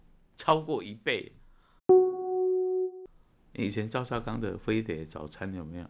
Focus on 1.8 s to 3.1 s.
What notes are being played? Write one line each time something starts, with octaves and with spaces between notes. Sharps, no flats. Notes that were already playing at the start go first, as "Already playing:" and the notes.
F#4